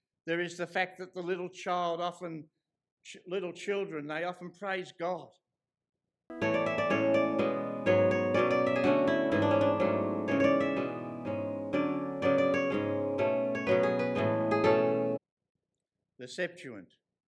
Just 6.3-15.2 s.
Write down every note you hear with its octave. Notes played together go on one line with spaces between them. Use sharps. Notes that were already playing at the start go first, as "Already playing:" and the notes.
Already playing: B3 E4
A2 E3 A3 C#5
D5
E5
D5
A2 G#3 C#4 C#5
D5
B2 G#3 B3
G#2 F#3 B3 C#5
C#5
B2 F#3 C#4 D5
D5
E5
G#4
D3 A3 C#4 F#4
E4
G#2 E3 B3 E4
D4
C#4
D4
G#2 F#3 A3 C#4
C#3 E3 G#3 C#5
C#5 D5
E5
B2 G#3 B3
G#2 G#3 C#4
D3 F#3 C#4 D5
C#3 F#3 B3 D5
D5
C#5
G#2 G#3 C#4
B2 A3 C#4
C#5
B2 F#3 B3 B4
G#4
B4
A2 E3 G#3 B3
G#4
B2 A3 C#4 A4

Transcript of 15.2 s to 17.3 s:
The Septuagint,